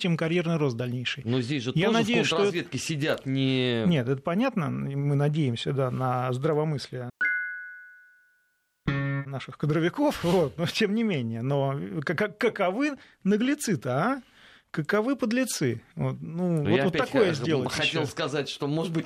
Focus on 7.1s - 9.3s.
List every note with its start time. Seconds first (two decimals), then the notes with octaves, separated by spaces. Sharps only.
7.21 F#6 G#6 C7
8.88 C#3